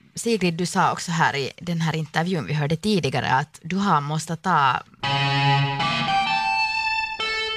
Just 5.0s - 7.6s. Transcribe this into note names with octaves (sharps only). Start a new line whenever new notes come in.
C#3
E3 A#3
G5
A5
A4